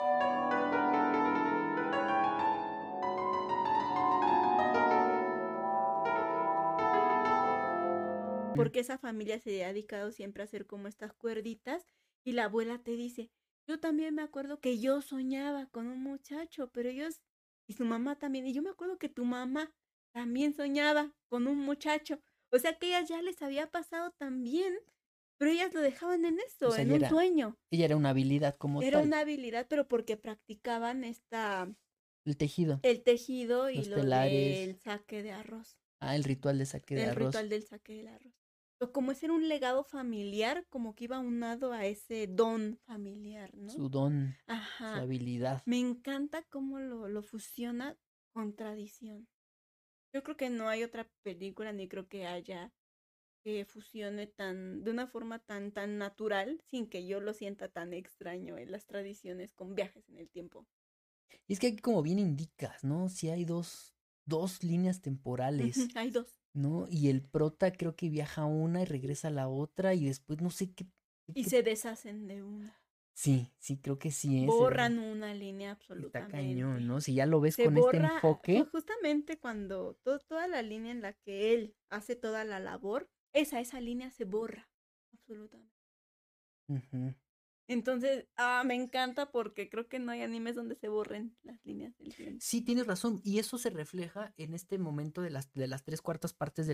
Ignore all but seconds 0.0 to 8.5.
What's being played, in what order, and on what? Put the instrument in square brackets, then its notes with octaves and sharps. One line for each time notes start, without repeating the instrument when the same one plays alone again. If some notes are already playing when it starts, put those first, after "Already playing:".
Already playing: [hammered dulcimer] B3 [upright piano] D5
[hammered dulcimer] E3
[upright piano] C#5
[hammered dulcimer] G2
[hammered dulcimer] G#3 [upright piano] B4
[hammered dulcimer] B3 [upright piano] A#4
[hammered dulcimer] E3 [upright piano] A4
[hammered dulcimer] E3 [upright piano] A4
[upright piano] A#4
[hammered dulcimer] G#3 [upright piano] A4
[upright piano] A#4
[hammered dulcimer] E3
[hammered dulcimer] C4 [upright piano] B4
[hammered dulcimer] E3 [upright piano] C#5
[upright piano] G5
[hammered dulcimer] G#3
[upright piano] G#5
[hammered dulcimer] C#4 [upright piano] A5
[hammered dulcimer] D#3
F#2
[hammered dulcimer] G#3 [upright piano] B5
[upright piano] C6
[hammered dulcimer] C#4
[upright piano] B5
[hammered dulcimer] D#3
[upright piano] A#5
[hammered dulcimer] D4 [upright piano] A5
[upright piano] A#5
B5
[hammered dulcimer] F#3
[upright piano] C6
[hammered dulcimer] A#2 [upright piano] A#5
[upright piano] G#5
[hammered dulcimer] B3 [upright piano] A5
[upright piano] G#5
[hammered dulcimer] D4
[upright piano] D#5
[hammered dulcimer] F#3 [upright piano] A#4
[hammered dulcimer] A2 [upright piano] A4
[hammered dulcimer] E3
A2
G3
A2
E3
[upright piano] A#4
[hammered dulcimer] E3 [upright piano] A4
[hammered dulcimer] G3
E3
[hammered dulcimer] B3 [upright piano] A4
[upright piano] G#4
[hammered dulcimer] E3
[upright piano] A4
[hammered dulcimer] G3
[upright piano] A4
[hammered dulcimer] G#2
F3
G#2
A#3
G#2